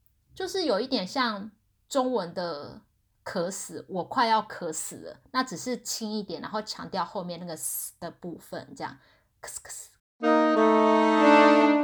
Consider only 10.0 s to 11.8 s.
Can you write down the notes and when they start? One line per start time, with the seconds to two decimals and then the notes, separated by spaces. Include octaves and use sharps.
10.23 A#3 D#4
10.56 A3 D#4
11.21 D4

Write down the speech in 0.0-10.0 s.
就是有一点像中文的渴死，我快要渴死了，那只是轻一点，然后强调后面那个死的部分，这样。